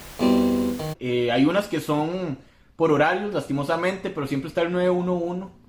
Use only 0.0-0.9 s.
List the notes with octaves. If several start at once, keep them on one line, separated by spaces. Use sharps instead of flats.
E2 B2 G3 C4
D#3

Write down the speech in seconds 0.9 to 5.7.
Eh, hay unas que son por horarios, lastimosamente, pero siempre está el 911.